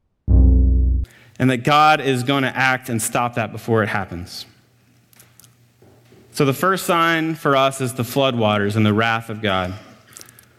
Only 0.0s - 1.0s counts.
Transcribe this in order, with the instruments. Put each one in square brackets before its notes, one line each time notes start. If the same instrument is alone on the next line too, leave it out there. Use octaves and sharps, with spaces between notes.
[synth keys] B1 F2